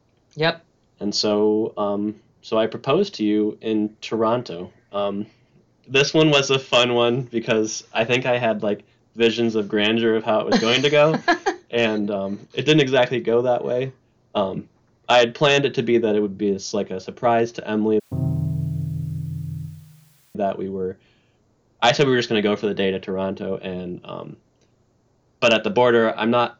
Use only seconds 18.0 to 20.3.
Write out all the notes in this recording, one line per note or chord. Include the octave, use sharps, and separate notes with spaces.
F#2 C3 D#3